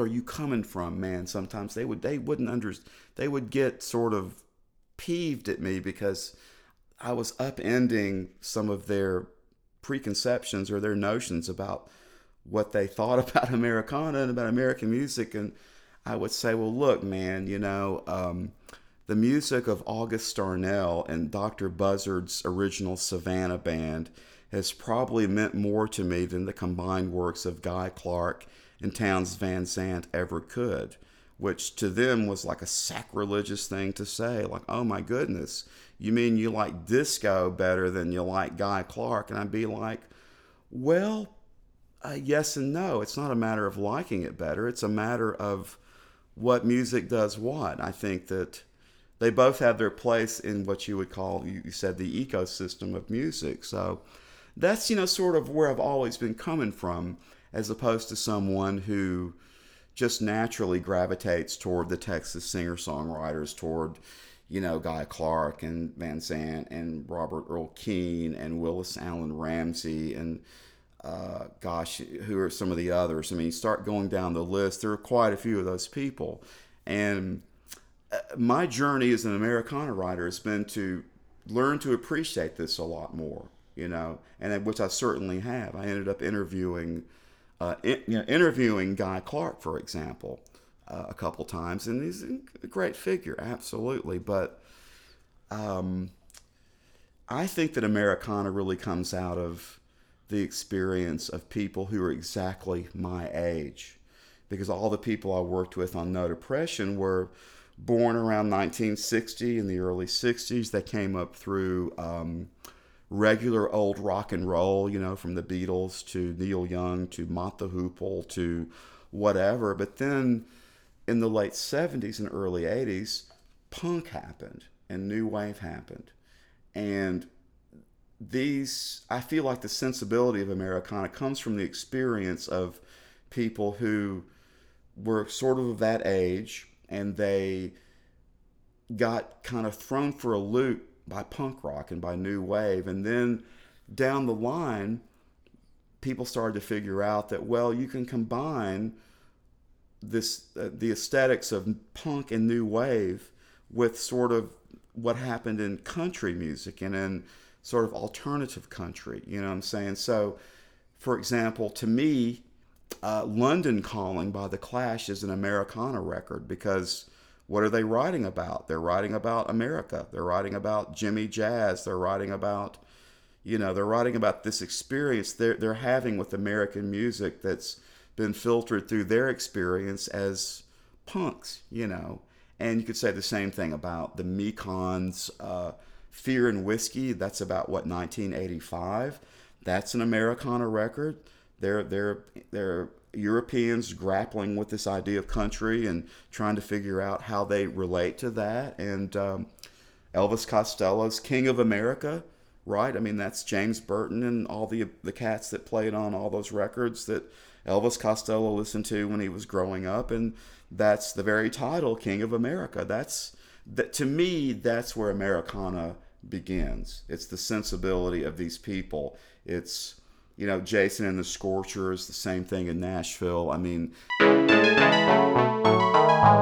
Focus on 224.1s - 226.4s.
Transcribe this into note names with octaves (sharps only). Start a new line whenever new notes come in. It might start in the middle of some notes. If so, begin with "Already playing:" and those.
Already playing: B5
C#3 E3 G#3
A2 G#3 A5
G#5
C#3 E3 G#3 A5
B5
C#3 F#3 A3
B2 A3
A2 F#3 A3 C#6
B5
D#3 A3 B5
G#5
A2 E3 G#3